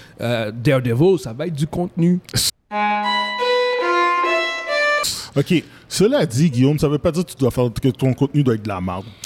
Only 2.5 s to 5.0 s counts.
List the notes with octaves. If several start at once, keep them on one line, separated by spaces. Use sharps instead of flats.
G#3
B5
B4
F4
E5
D5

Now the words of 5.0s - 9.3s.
OK. Cela dit, Guillaume, ça veut pas dire que, tu dois faire, que ton contenu doit être de la merde.